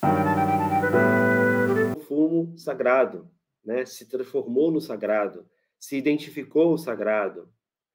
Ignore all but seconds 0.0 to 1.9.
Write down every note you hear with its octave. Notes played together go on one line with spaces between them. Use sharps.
G2 D#3 F#3 G5
G5
A5
G5
G5
A5
G5
B4
A2 G3 B3 B4
G4
A4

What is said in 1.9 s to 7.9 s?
o fumo sagrado, né? Se transformou no sagrado, se identificou o sagrado.